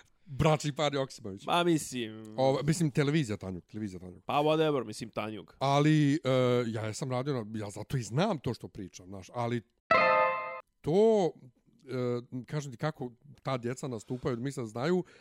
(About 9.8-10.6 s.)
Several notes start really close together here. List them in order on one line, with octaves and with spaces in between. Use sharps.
E5 C5 D#5 A5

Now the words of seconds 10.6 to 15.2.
to, uh, kažem ti kako ta djeca nastupaju, mislim znaju,